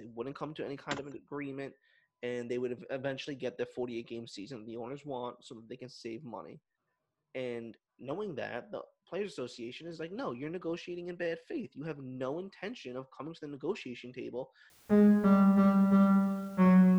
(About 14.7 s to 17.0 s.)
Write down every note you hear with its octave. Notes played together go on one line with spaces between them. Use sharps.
G#3
G3
G3
G3
F#3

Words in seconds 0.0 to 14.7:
They wouldn't come to any kind of an agreement, and they would eventually get their 48 game season the owners want so that they can save money. And knowing that, the Players Association is like, no, you're negotiating in bad faith. You have no intention of coming to the negotiation table,